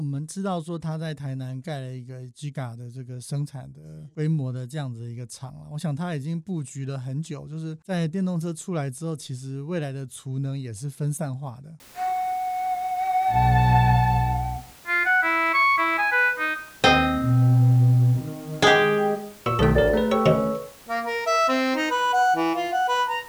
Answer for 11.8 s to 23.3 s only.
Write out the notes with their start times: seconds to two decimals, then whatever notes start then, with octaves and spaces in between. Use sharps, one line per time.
11.96 F#5
13.30 B1 A5
14.87 F4
15.05 F#5
15.23 E4
15.54 C#6
15.78 E4
15.98 G#5
16.12 B4
16.38 D#4
16.84 D#2 C4 D#5
17.20 B2
18.18 D#3
18.62 G#3 G4
19.46 A#2 C#6 E6
19.59 B1 D#3 A3 A4 G5 D#6
19.75 A1 D2 A#4 C#5 D5 A6
19.94 A3 G#4 B4 A#5
20.11 G4 A4 C#5 C#6 E6
20.26 C3 D#3 C#4 D#4
20.89 A#3
21.06 A#4
21.27 E5
21.48 C4
21.75 D#4
21.90 B4
22.13 F#5
22.36 E3
22.55 F4
22.73 F#5
22.88 B4
23.09 A#5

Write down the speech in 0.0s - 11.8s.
我们知道说他在台南盖了一个 Giga 的这个生产的规模的这样子一个厂了。我想他已经布局了很久，就是在电动车出来之后，其实未来的储能也是分散化的。